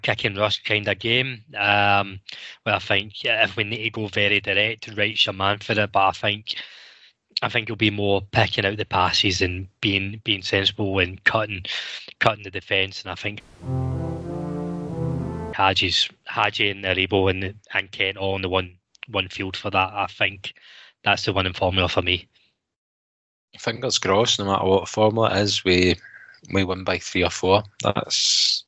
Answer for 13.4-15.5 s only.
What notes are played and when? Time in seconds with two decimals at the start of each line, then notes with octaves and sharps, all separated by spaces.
13.60 F2 C3
13.92 E3
14.24 D3 F3
14.89 E2 C3 E3
15.22 F3 A3